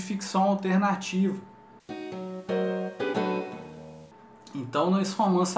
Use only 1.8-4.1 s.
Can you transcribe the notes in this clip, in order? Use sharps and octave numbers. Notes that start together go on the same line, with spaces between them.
D#4 F#4
F#3
F#3 F#4 A#4 C5 D#5
B3 C#4 D4 G4 G#4 B4
F#3 D4 D#4 F#4 A4 B4
D#2